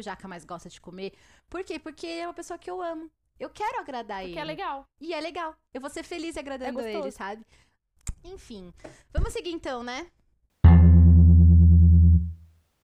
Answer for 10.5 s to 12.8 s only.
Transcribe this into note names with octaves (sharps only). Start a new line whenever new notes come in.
E2 F3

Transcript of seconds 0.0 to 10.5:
o Jaca mais gosta de comer. Por quê? Porque é uma pessoa que eu amo. Eu quero agradar ele. Porque é legal. E é legal. Eu vou ser feliz agradando É ele, sabe? Enfim. Vamos seguir então, né?